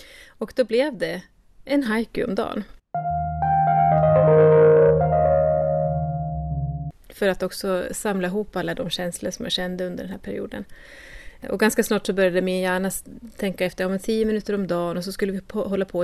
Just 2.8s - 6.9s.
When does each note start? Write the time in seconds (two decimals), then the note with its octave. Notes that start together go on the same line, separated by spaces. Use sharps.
2.95 D#3 F5
3.10 D#2
3.27 D#2
3.42 D#3 G5
3.60 D#2
3.67 F5
3.75 D#3
3.91 D#3 D#5
4.03 D#5
4.08 G2
4.16 C5
4.23 D#3 A#4
4.40 D#3 C5
4.52 A#4
4.57 D#3
4.72 D#3 C#5
4.88 D#2
5.01 F5
5.05 D#2
5.12 D#5
5.21 D#2 C#5
5.37 D#3
5.53 D#3
5.62 F5
5.69 D#3
5.85 C#3
6.02 C#3
6.18 C#2
6.34 C#2
6.51 C#3